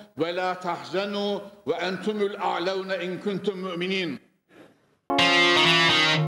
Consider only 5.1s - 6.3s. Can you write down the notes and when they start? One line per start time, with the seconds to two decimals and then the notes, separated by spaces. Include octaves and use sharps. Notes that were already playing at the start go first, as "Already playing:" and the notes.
Already playing: C#4 F4 A4
5.19 F3
5.57 D#3
5.66 E3
5.90 D#3